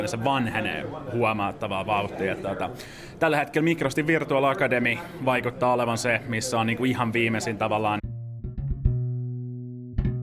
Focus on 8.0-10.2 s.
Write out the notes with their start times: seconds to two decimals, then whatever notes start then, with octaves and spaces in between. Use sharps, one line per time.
8.03 A#2
8.44 B2
8.58 C#3
8.70 C#3
8.85 B2
9.98 C#3
10.05 B2